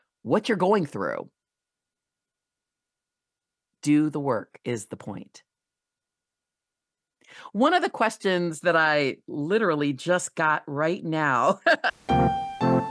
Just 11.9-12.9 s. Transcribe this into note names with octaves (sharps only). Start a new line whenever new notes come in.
D2 C3 F3 A#3 G5
C3 F3 A3 C4 A5